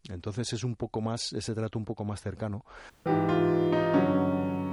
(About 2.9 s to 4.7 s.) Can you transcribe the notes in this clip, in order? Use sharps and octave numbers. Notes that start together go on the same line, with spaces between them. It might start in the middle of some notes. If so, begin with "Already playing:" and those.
G#2 E3 G4
F4
D#4
G2 D3 F#3 C#4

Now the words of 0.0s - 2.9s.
Entonces es un poco más, ese trato un poco más cercano